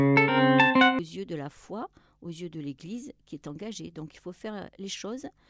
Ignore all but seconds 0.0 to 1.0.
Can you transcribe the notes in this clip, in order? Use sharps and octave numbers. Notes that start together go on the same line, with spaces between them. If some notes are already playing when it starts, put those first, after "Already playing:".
Already playing: C#3
A4
C4 A#4
A5
C4
F#5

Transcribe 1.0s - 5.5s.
yeux de la foi, aux yeux de l'Église qui est engagée. Donc il faut faire les choses